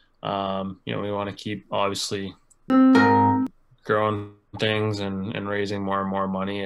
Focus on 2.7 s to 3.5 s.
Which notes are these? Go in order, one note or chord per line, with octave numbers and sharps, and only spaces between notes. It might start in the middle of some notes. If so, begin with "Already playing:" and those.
Already playing: C4
G#2 A#4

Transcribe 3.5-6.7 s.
growing things and, and raising more and more money.